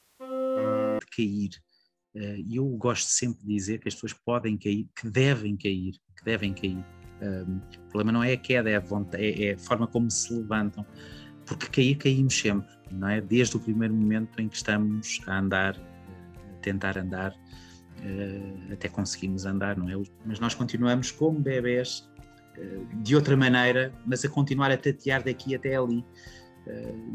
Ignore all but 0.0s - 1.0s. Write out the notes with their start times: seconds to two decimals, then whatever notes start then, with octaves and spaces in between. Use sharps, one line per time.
0.21 C4
0.56 A2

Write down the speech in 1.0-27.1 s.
de cair. Eh, e eu gosto sempre de dizer que as pessoas podem cair, que devem cair, que devem cair. Um, o problema não é a queda, é a, vontade, é, é a forma como se levantam, porque cair, caímos sempre, não é? Desde o primeiro momento em que estamos a andar, a tentar andar, uh, até conseguimos andar, não é? Mas nós continuamos como bebés, de outra maneira, mas a continuar a tatear daqui até ali. Uh,